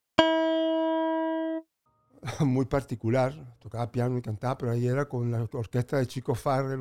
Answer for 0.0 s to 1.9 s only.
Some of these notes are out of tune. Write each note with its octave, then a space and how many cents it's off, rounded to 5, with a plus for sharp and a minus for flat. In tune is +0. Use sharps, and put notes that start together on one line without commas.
E4 -35